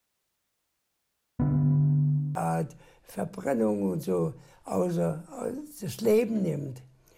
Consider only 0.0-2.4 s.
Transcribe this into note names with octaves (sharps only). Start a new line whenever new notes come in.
D3 B3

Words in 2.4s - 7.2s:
Art Verbrennung und so außer das Leben nimmt.